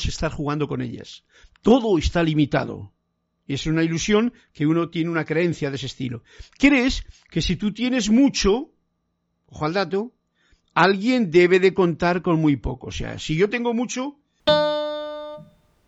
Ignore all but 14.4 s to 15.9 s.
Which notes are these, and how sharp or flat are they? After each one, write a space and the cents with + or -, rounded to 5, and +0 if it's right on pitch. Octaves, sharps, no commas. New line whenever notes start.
D4 +35